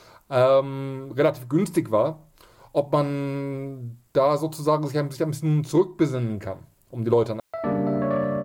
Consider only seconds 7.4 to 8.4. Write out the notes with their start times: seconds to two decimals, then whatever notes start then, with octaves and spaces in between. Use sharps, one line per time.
7.54 E5
7.64 C#3 G3 A#3 D4 D5
7.87 E5
8.02 C#5
8.11 D5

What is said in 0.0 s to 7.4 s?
ähm, relativ günstig war, ob man da sozusagen sich ein, sich ein bisschen zurückbesinnen kann, um die Leute an